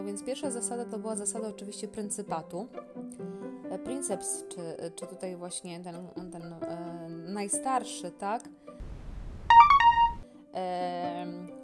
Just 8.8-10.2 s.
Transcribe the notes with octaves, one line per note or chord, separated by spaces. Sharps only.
A#5
D6
C#6
A#5